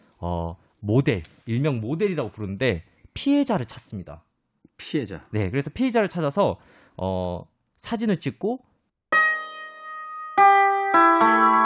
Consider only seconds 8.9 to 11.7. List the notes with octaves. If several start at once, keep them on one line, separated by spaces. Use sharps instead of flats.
D#5
G4
E4
A3